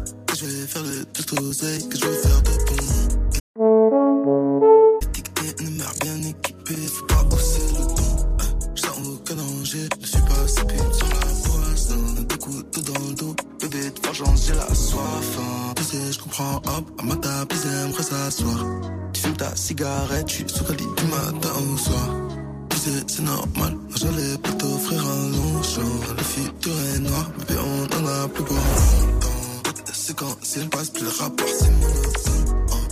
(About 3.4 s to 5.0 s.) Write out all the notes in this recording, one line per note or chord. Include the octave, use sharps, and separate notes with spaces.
A3
C#4
C#3
A4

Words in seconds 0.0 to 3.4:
Je vais faire le tout oseille que je veux faire de bon.